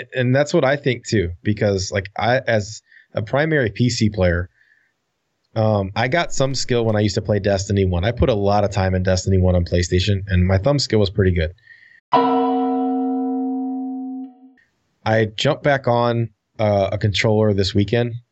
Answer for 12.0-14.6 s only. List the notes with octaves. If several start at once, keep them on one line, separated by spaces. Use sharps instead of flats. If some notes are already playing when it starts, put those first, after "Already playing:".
C4 A#4 E5 F#5 B5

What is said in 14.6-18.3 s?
I jumped back on uh, a controller this weekend